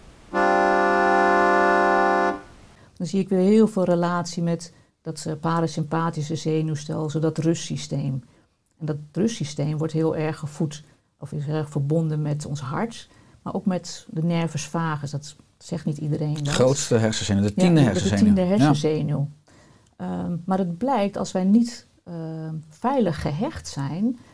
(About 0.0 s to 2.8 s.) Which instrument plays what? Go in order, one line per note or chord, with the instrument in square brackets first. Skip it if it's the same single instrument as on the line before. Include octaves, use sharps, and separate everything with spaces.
[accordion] G3 C4 D4 F4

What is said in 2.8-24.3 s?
dan zie ik weer heel veel relatie met dat eh, parasympathische zenuwstelsel, dat rustsysteem. En dat rustsysteem wordt heel erg gevoed, of is erg verbonden met ons hart, maar ook met de nervus vagus. Dat zegt niet iedereen. De grootste hersenzenuw, de Ja, tiende de- hersenzenuw. De tiende Ja. hersenzenuw. Ehm, maar het blijkt, als wij niet ehm, veilig gehecht zijn,